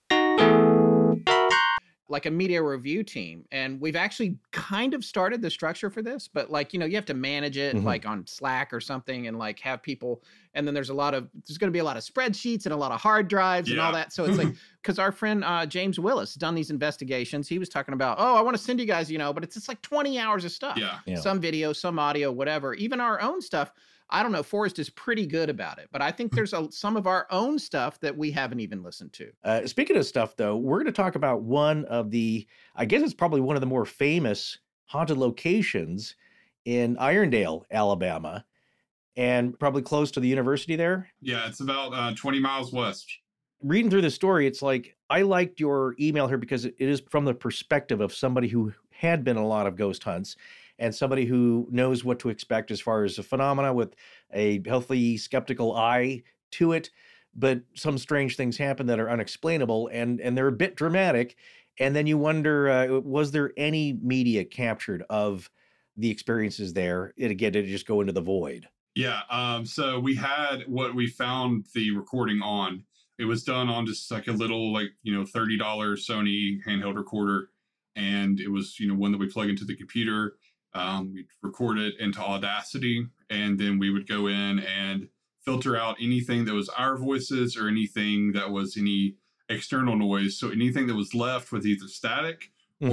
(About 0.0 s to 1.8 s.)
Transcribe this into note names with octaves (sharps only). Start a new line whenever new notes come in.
D#4 F#4 A#6
E3 A3 B3 G#4 A4
F#4 A#4 E5 B5
A#5 C6 C#6 F#6 G6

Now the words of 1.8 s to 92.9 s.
like a media review team and we've actually kind of started the structure for this but like you know you have to manage it mm-hmm. like on slack or something and like have people and then there's a lot of there's going to be a lot of spreadsheets and a lot of hard drives yeah. and all that so it's like because our friend uh, james willis done these investigations he was talking about oh i want to send you guys you know but it's just like 20 hours of stuff yeah. yeah. some video some audio whatever even our own stuff I don't know. Forrest is pretty good about it, but I think there's a, some of our own stuff that we haven't even listened to. Uh, speaking of stuff, though, we're going to talk about one of the, I guess it's probably one of the more famous haunted locations in Irondale, Alabama, and probably close to the university there. Yeah, it's about uh, 20 miles west. Reading through the story, it's like I liked your email here because it is from the perspective of somebody who had been a lot of ghost hunts and somebody who knows what to expect as far as a phenomena with a healthy skeptical eye to it but some strange things happen that are unexplainable and and they're a bit dramatic and then you wonder uh, was there any media captured of the experiences there it again did it just go into the void yeah um, so we had what we found the recording on It was done on just like a little, like, you know, $30 Sony handheld recorder. And it was, you know, one that we plug into the computer. Um, we'd record it into Audacity. And then we would go in and filter out anything that was our voices or anything that was any external noise. So anything that was left was either static mm-hmm.